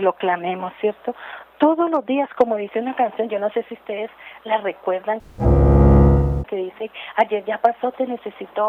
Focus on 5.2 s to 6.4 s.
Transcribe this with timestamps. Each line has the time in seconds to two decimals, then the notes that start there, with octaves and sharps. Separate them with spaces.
5.40 G#1 C#2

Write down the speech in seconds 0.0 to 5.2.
lo clamemos, ¿cierto? Todos los días, como dice una canción, yo no sé si ustedes la recuerdan,